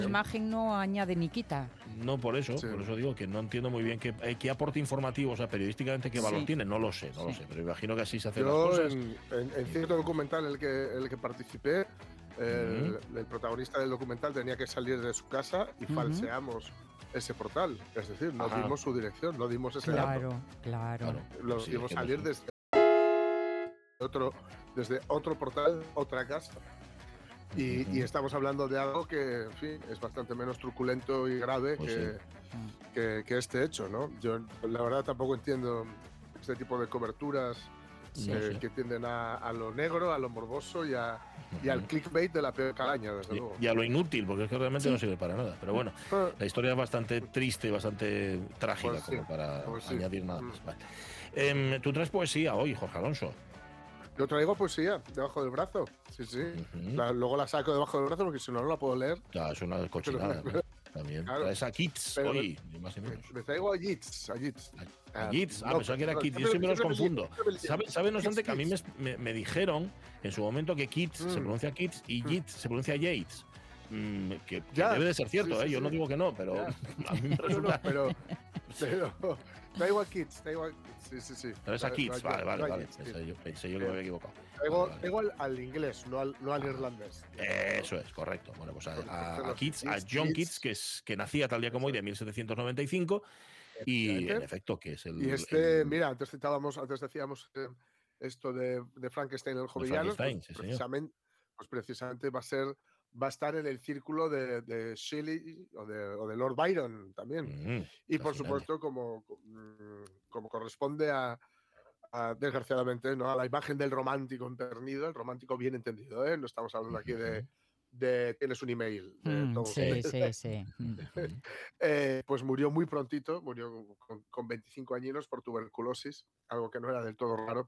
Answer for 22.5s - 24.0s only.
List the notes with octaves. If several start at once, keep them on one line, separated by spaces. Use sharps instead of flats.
F4 G#4 E5